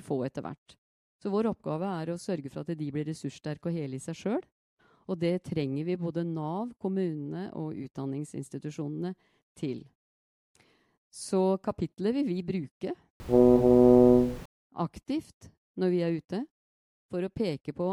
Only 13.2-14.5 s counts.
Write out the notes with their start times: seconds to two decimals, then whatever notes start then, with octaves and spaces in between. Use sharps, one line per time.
13.30 B2
13.60 B2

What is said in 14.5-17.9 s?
aktivt når vi er ute, for å peke på